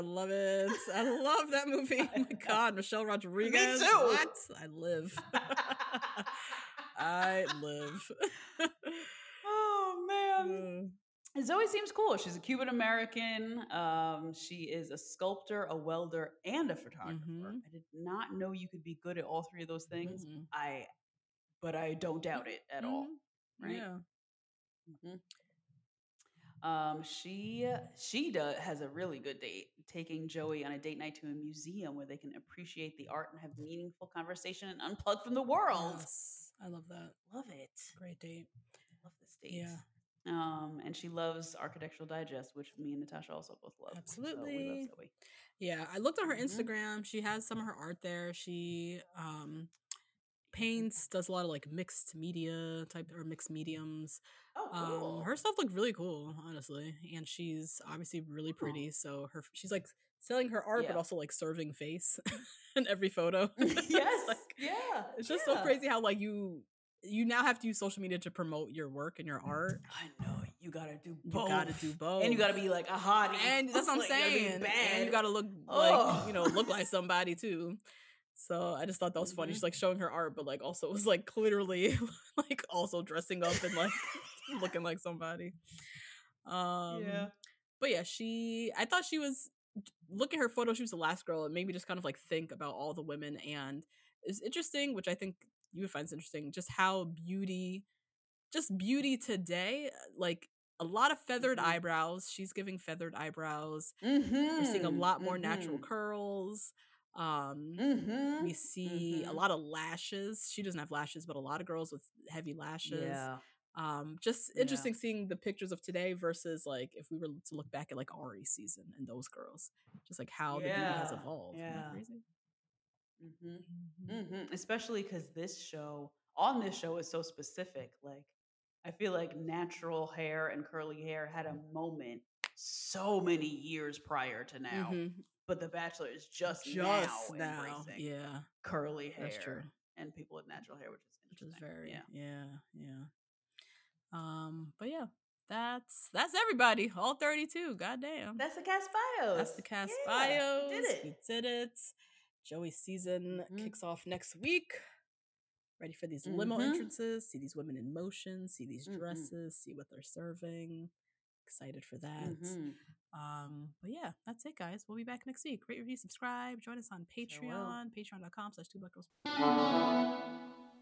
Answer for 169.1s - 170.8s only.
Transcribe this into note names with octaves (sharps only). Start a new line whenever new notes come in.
D4
D3 C#4
B3
C#4
E3 B3